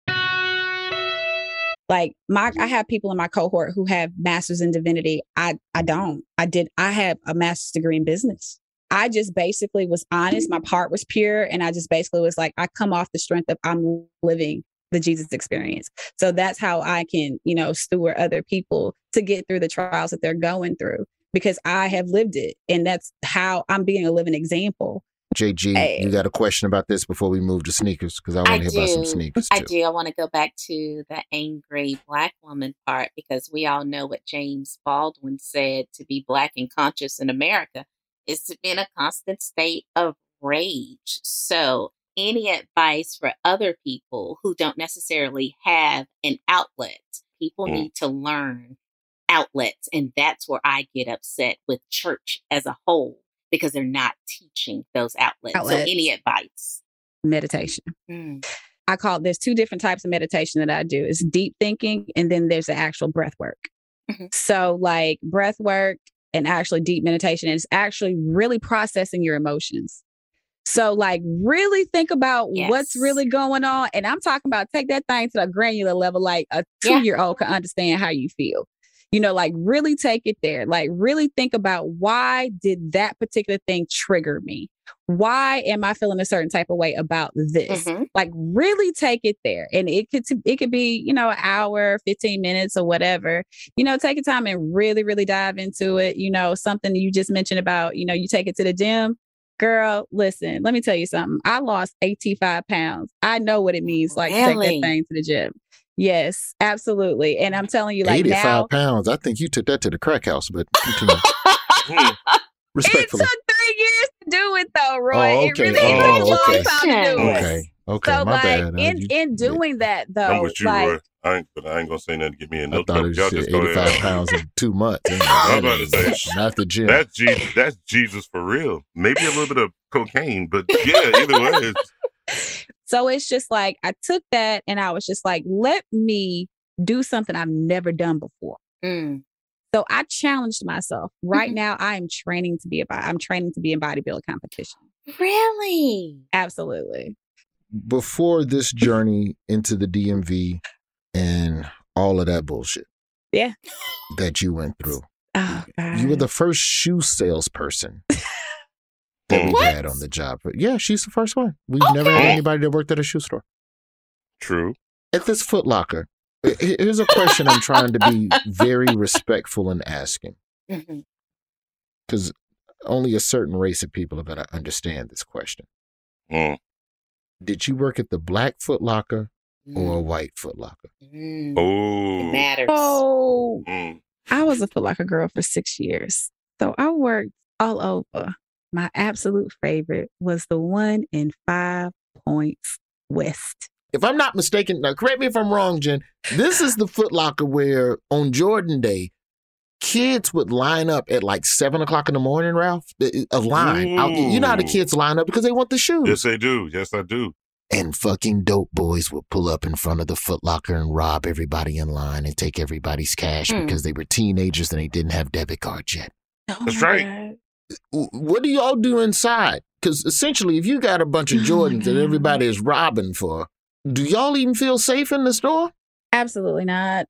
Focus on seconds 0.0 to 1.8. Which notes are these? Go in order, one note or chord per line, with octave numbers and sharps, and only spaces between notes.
F#4
E5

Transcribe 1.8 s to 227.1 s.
Like my I have people in my cohort who have masters in divinity. I I don't. I did I have a master's degree in business. I just basically was honest. My part was pure. And I just basically was like, I come off the strength of I'm living the Jesus experience. So that's how I can, you know, steward other people to get through the trials that they're going through because I have lived it. And that's how I'm being a living example. JG, Hey. you got a question about this before we move to sneakers? Because I want to hear about some do. sneakers I do. I want to go back to the angry black woman part because we all know what James Baldwin said to be black and conscious in America is to be in a constant state of rage. So, any advice for other people who don't necessarily have an outlet, people Mm. need to learn outlets. And that's where I get upset with church as a whole because they're not teaching those outlets. So, any advice? Meditation. Mm. I call there's two different types of meditation that I do. It's deep thinking and then there's the actual breath work. Mhm. So like breath work and actually deep meditation is actually really processing your emotions. So like really think about what's really going on. And I'm talking about take that thing to the granular level, like a Yeah. two year old can understand how you feel. You know, like really take it there. Like really think about why did that particular thing trigger me? Why am I feeling a certain type of way about this? Mhm. Like really take it there. And it could it could be, you know, an hour, 15 minutes or whatever. You know, take your time and really, really dive into it. You know, something you just mentioned about, you know, you take it to the gym. Girl, listen, let me tell you something. I lost 85 pounds. I know what it means like to take Really? that thing to the gym. Yes, absolutely. And I'm telling you, like 85 now, pounds. I think you took that to the crack house, but continue. it took three years to do it though, Roy. Oh, It okay. really Oh, took a long okay. time to do it. Okay. Okay. so my like bad. In you- in doing that though, I'm with you, like Roy. I ain't, but I ain't gonna say nothing to get me in I no thought trouble. it Y'all was just go 85 ahead. pounds in two months. I'm about to say not the gym. that's Jesus. That's Jesus for real. Maybe a little bit of cocaine, but yeah, either way, it's, So it's just like I took that and I was just like, let me do something I've never done before. Mm. So I challenged myself. Right Mhm. now, I am training to be a bo- I'm training to be in bodybuilding competition. Really? Absolutely. Before this journey into the DMV and all of that bullshit Yeah. that you went through, Oh, you were the first shoe salesperson that we What? had on the job. Yeah, she's the first one. We've never had anybody that worked at a shoe store. true. At this Foot Locker, h- here's a question I'm trying to be very respectful in asking because only a certain race of people are going to understand this question. Mm. Did you work at the black Foot Locker or a Mm. white Foot Locker? Mm. Oh, It matters. Oh, Mm. I was a Foot Locker girl for six years. So I worked all over. My absolute favorite was the one in Five Points West. If I'm not mistaken, now correct me if I'm wrong, Jen. This is the Foot Locker where on Jordan Day, kids would line up at like seven o'clock in the morning, Ralph. A- A line. Out- You know how the kids line up because they want the shoes. Yes, they do. Yes, I do. and fucking dope boys would pull up in front of the Foot Locker and rob everybody in line and take everybody's cash Mm. because they were teenagers and they didn't have debit cards yet. Oh That's right. God. What do y'all do inside? Because essentially, if you got a bunch of Oh Jordans that mm-hmm. everybody is robbing for, do y'all even feel safe in the store? Absolutely not.